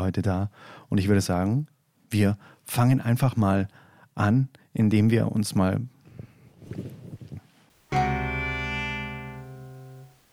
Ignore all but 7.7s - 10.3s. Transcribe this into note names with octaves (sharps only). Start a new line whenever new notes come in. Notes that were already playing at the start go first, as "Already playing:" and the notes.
C#2 C3 G#3 D4 F#4 F#5 A#5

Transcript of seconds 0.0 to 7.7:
heute da. Und ich würde sagen, wir fangen einfach mal an, indem wir uns mal.